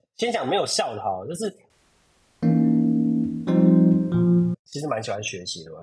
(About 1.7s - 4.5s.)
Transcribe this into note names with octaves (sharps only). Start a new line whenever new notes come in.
E3 A#3 C#4 D#4
F3 G3 C4 D#4 C5
A#2 F3